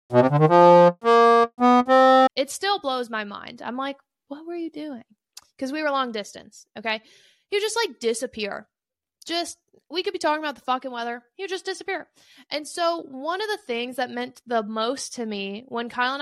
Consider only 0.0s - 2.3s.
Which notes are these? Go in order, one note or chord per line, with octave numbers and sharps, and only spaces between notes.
B2
C3
D3
D#3
F3
A#3
B3
C4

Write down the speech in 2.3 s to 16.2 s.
It still blows my mind. I'm like, what were you doing? Because we were long distance. Okay, he would just like disappear just we could be talking about the fucking weather. He would just disappear. And so one of the things that meant the most to me when Kyle and